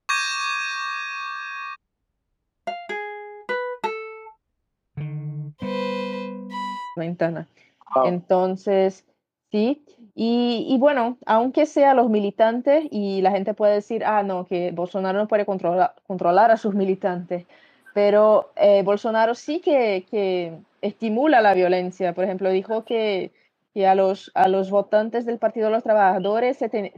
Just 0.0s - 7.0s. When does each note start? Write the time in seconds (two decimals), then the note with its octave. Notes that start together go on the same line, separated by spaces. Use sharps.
0.09 C#6 D6 G6 G#6 A#6 D#7
2.67 F5
2.89 G#4
3.49 B4
3.84 A4
4.97 D3 D#3
5.62 G3 B3 B4 C5
6.51 B5